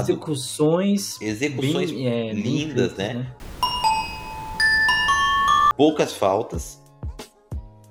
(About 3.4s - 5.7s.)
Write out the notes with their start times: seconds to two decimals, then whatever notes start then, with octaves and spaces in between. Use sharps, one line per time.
3.63 B5
3.84 A5
4.60 A6
4.89 B5
5.08 C#6
5.48 D6